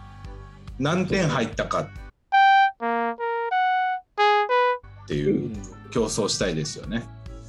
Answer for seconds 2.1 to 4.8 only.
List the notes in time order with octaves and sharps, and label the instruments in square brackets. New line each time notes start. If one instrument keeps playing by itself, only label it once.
[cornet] G5
A#3
A#4
F#5
G#4
B4